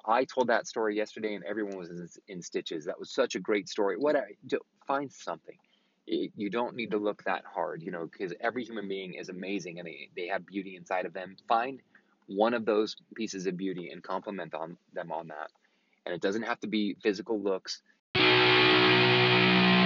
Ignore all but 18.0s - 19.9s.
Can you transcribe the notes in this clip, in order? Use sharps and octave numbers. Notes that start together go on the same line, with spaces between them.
F#3 D#4